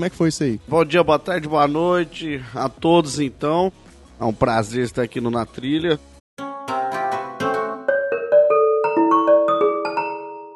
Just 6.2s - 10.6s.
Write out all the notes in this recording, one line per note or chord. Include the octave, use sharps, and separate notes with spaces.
C#4
C3 C4 A#4 E5 A#5
E4 F4 G4
F#4 B4 E5
A3 C4 C#4 C5 G5
F#4
C#5
A#4
D5
A4
A#5
E4
C#6
D5
D#6
G#4
A5
A#5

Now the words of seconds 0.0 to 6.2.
Como é que foi isso aí? Bom dia, boa tarde, boa noite a todos, então. É um prazer estar aqui no Na Trilha.